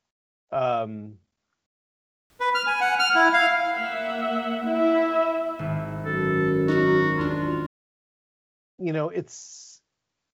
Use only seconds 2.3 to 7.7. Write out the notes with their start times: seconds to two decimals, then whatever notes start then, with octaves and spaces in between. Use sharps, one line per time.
2.40 B4
2.55 F6
2.67 G#5
2.81 F#5
2.99 F6
3.15 E4
3.34 F5
3.72 A#3 E5 F#5
4.67 E4 E5
5.59 G#1
6.05 F#2 A4
6.68 D#4 F#4 A#4
7.18 E2 D4 F4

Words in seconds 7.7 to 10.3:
you know, it's